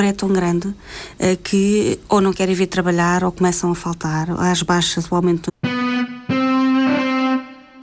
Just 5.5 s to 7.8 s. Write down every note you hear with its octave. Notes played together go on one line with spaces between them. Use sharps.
B3
C4
D4
C4